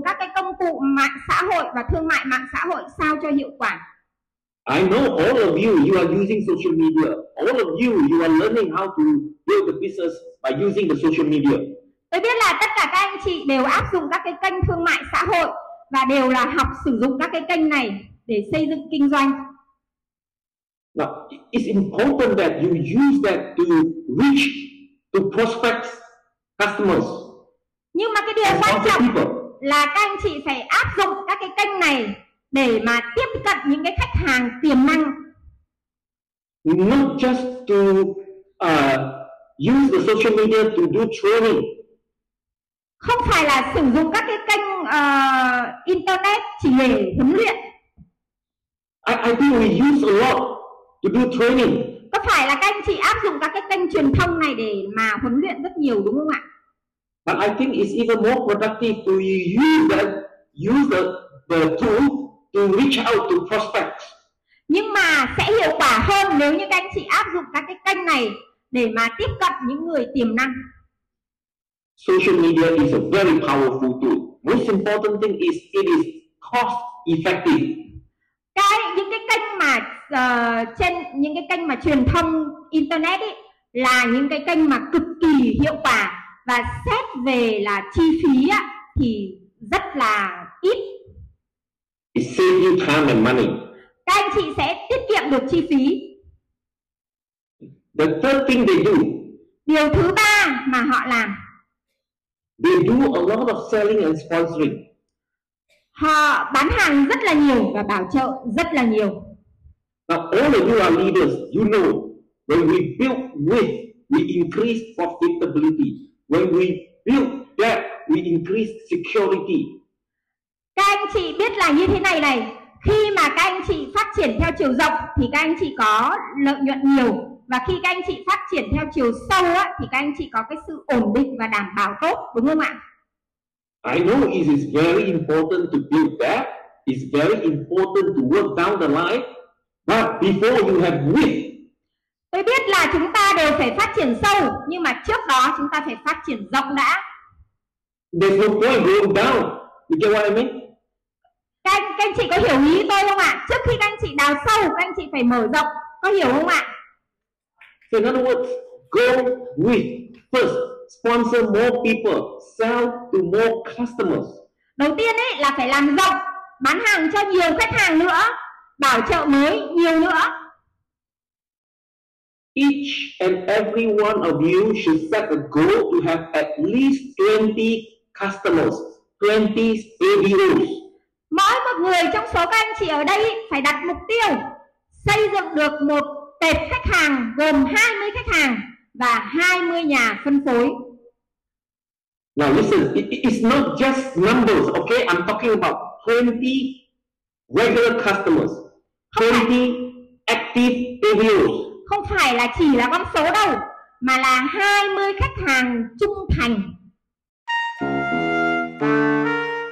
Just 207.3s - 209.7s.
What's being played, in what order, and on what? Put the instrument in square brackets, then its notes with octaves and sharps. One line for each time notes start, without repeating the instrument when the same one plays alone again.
[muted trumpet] A#5
[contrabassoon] C#2 [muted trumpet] F5
[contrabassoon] E2
[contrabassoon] D3 [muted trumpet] A3
[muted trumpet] A#4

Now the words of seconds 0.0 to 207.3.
các cái công cụ mạng xã hội và thương mại mạng xã hội sao cho hiệu quả. I know all of you, you are using social media. All of you, you are learning how to build the business by using the social media. Tôi biết là tất cả các anh chị đều áp dụng các cái kênh thương mại xã hội và đều là học sử dụng các cái kênh này để xây dựng kinh doanh. Now, it's important that you use that to reach to prospects, customers, Nhưng mà cái điều quan trọng là các anh chị phải áp dụng các cái kênh này để mà tiếp cận những cái khách hàng tiềm năng. Not just to uh, use the social media to do training, không phải là sử dụng các cái kênh ờ, internet chỉ để huấn luyện. I, I think we use a lot to do training. có phải là các anh chị áp dụng các cái kênh truyền thông này để mà huấn luyện rất nhiều đúng không ạ But I think it's even more productive to use that, use the, the tool to reach out to prospects. nhưng mà sẽ hiệu quả hơn nếu như các anh chị áp dụng các cái kênh này để mà tiếp cận những người tiềm năng Social media is a very powerful tool. Most important thing is it is cost effective. cái những cái kênh mà uh, trên những cái kênh mà truyền thông internet ấy là những cái kênh mà cực kỳ hiệu quả và xét về là chi phí á, thì rất là ít. It saves you time and money. Các anh chị sẽ tiết kiệm được chi phí. The third thing they do, Điều thứ ba mà họ làm, they do a lot of selling and sponsoring. họ bán hàng rất là nhiều và bảo trợ rất là nhiều. Now, all of you are leaders. You know, when we build with, we increase profitability. When we build that, we increase security. Các anh chị biết là như thế này này, khi mà các anh chị phát triển theo chiều rộng thì các anh chị có lợi nhuận nhiều và khi các anh chị phát triển theo chiều sâu á, thì các anh chị có cái sự ổn định và đảm bảo tốt đúng không ạ? I know it is very important to build that. It's very important to work down the line. But before you have width, Tôi biết là chúng ta đều phải phát triển sâu nhưng mà trước đó chúng ta phải phát triển rộng đã. there's no point going down. You get what I mean? Các các anh chị có hiểu ý tôi không ạ? Trước khi các anh chị đào sâu các anh chị phải mở rộng. Có hiểu không ạ? So in other words, go with first, sponsor more people, sell to more customers. Đầu tiên ấy là phải làm rộng, bán hàng cho nhiều khách hàng nữa, bảo trợ mới nhiều nữa. Each and every one of you should set a goal to have at least 20 customers, 20 ABOs. Mỗi một người trong số các anh chị ở đây phải đặt mục tiêu xây dựng được một tệp khách hàng gồm 20 khách hàng và 20 nhà phân phối. Now listen, it- it- it's not just numbers, okay? I'm talking about 20 regular customers, 20 active ABOs. Không phải là chỉ là con số đâu mà là 20 khách hàng trung thành